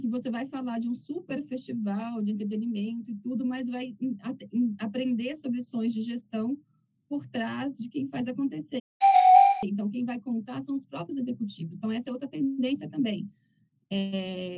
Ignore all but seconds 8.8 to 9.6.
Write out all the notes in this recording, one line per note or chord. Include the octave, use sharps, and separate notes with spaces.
G5
F#5
G5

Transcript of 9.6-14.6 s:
Então, quem vai contar são os próprios executivos. Então, essa é outra tendência também. É,